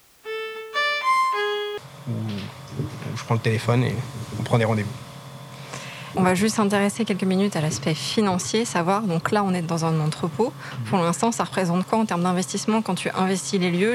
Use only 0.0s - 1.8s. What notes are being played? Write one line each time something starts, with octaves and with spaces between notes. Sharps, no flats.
A4
D5
C6
G#4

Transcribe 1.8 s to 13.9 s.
où, je prends le téléphone et on prend des rendez-vous. On va juste s'intéresser quelques minutes à l'aspect financier, savoir, donc là on est dans un entrepôt. Pour l'instant, ça représente quoi en termes d'investissement quand tu investis les lieux?